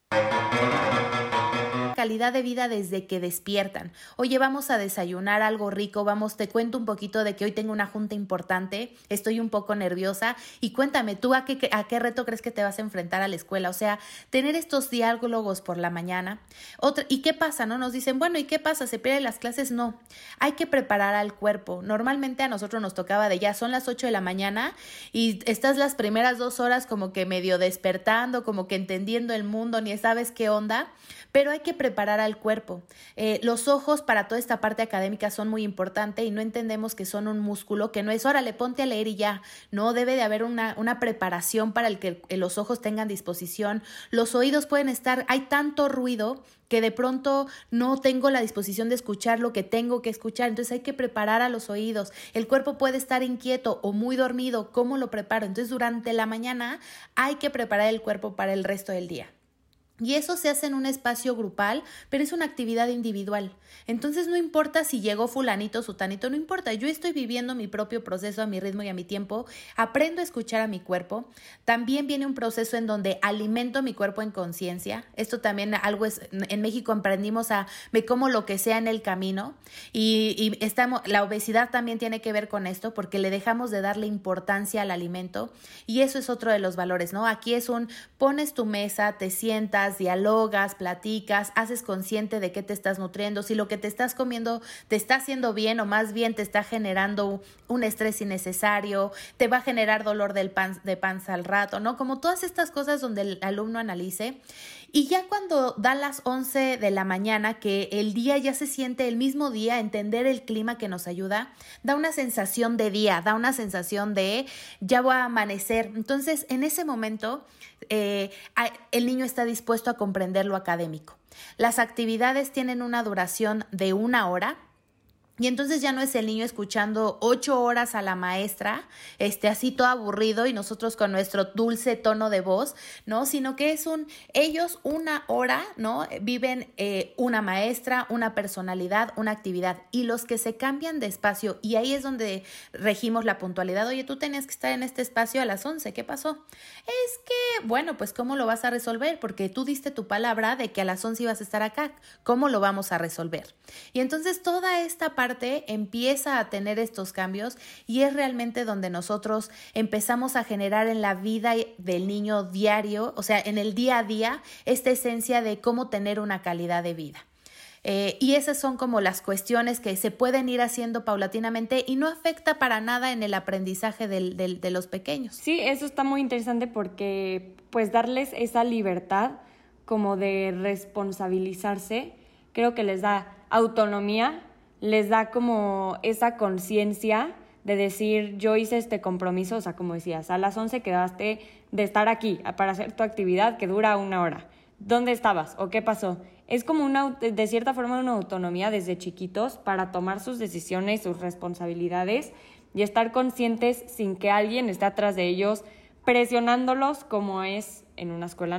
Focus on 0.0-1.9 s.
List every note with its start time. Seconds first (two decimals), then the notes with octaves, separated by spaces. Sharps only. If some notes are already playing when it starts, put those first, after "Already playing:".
0.12 G#2
0.31 A2
0.52 A#2
0.61 B2
0.71 G2
0.82 G#2
0.91 A#2
1.12 A#2
1.32 A2
1.52 A#2
1.72 B2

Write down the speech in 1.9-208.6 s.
calidad de vida desde que despiertan. Oye, vamos a desayunar algo rico, vamos, te cuento un poquito de que hoy tengo una junta importante, estoy un poco nerviosa y cuéntame, ¿tú a qué, a qué reto crees que te vas a enfrentar a la escuela? O sea, tener estos diálogos por la mañana. Otra, ¿Y qué pasa? ¿No? Nos dicen, bueno, ¿y qué pasa? ¿Se pierden las clases? No. Hay que preparar al cuerpo. Normalmente a nosotros nos tocaba de ya son las 8 de la mañana y estás las primeras dos horas como que medio despertando, como que entendiendo el mundo, ni sabes qué onda, pero hay que preparar al cuerpo. Eh, los ojos para toda esta parte académica son muy importantes y no entendemos que son un músculo, que no es, órale, ponte a leer y ya. No, debe de haber una, una preparación para el que los ojos tengan disposición. Los oídos pueden estar, hay tanto ruido que de pronto no tengo la disposición de escuchar lo que tengo que escuchar. Entonces hay que preparar a los oídos. El cuerpo puede estar inquieto o muy dormido. ¿Cómo lo preparo? Entonces durante la mañana hay que preparar el cuerpo para el resto del día. Y eso se hace en un espacio grupal, pero es una actividad individual. Entonces no importa si llegó fulanito sutanito, no importa. Yo estoy viviendo mi propio proceso a mi ritmo y a mi tiempo. Aprendo a escuchar a mi cuerpo. También viene un proceso en donde alimento mi cuerpo en conciencia. Esto también algo es, en México emprendimos a me como lo que sea en el camino. Y, y estamos, la obesidad también tiene que ver con esto porque le dejamos de darle importancia al alimento. Y eso es otro de los valores, ¿no? Aquí es un pones tu mesa, te sientas, dialogas, platicas, haces consciente de qué te estás nutriendo, si lo que te estás comiendo te está haciendo bien o más bien te está generando un estrés innecesario, te va a generar dolor del pan, de panza al rato, ¿no? Como todas estas cosas donde el alumno analice. Y ya cuando da las 11 de la mañana, que el día ya se siente el mismo día, entender el clima que nos ayuda, da una sensación de día, da una sensación de ya voy a amanecer. Entonces, en ese momento, eh, el niño está dispuesto a comprender lo académico. Las actividades tienen una duración de una hora, y entonces ya no es el niño escuchando ocho horas a la maestra, este, así todo aburrido y nosotros con nuestro dulce tono de voz, ¿no? Sino que es un, ellos una hora, ¿no? Viven eh, una maestra, una personalidad, una actividad. Y los que se cambian de espacio, y ahí es donde regimos la puntualidad, oye, tú tenías que estar en este espacio a las once, ¿qué pasó? Es que, bueno, pues ¿cómo lo vas a resolver? Porque tú diste tu palabra de que a las once ibas a estar acá, ¿cómo lo vamos a resolver? Y entonces toda esta parte empieza a tener estos cambios y es realmente donde nosotros empezamos a generar en la vida del niño diario, o sea, en el día a día, esta esencia de cómo tener una calidad de vida. Eh, y esas son como las cuestiones que se pueden ir haciendo paulatinamente y no afecta para nada en el aprendizaje de los pequeños. Sí, eso está muy interesante porque pues darles esa libertad como de responsabilizarse, creo que les da autonomía les da como esa conciencia de decir, yo hice este compromiso, o sea, como decías, a las 11 quedaste de estar aquí para hacer tu actividad que dura una hora. ¿Dónde estabas o qué pasó? Es como una, de cierta forma, una autonomía desde chiquitos para tomar sus decisiones, sus responsabilidades y estar conscientes sin que alguien esté atrás de ellos presionándolos como es en una escuela